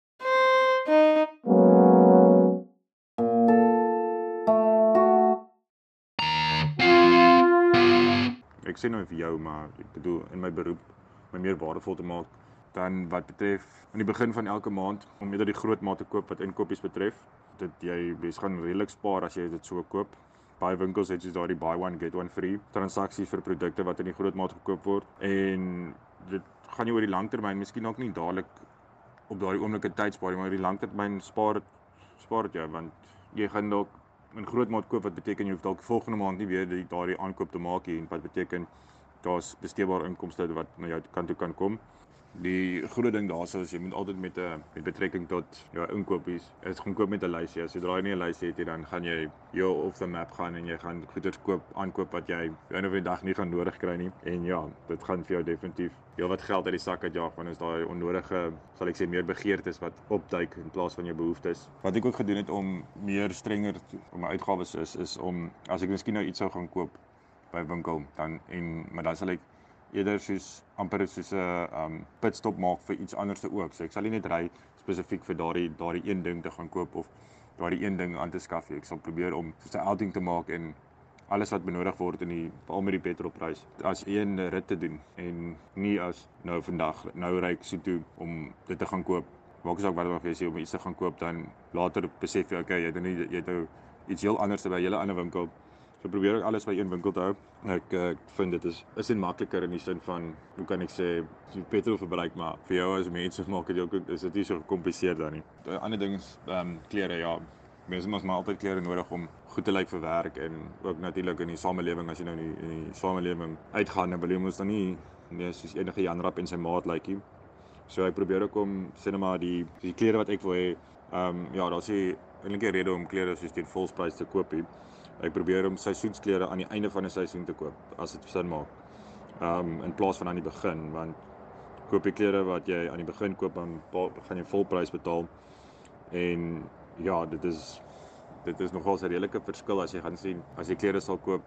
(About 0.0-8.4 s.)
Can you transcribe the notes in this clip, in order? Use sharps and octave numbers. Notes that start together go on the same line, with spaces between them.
C5
D#4
F#3 G#3 A#3 B3 C#4
A#2
A4
A3
F#4
D#2 A#5
C4 F4 F5
B3 G4